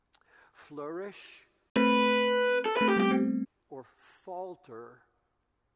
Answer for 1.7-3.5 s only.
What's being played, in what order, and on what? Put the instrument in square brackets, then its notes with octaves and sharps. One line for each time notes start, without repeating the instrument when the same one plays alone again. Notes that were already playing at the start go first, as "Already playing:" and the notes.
[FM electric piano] A3 C4 [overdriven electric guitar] B4
[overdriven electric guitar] A4
[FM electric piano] A3 C4 [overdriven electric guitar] B4
[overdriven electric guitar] G4
[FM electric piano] G3 B3
[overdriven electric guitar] G4
[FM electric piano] A3 C4